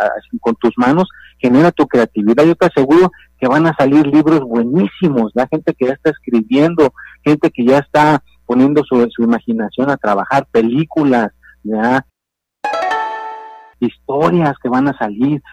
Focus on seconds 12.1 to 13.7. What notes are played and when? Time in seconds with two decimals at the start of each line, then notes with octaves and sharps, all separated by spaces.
12.64 G#5
12.73 E5
12.82 F#4
12.91 A4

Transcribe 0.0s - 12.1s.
con tus manos, genera tu creatividad. Yo te aseguro que van a salir libros buenísimos, la gente que ya está escribiendo, gente que ya está poniendo su, su imaginación a trabajar, películas, ¿ya?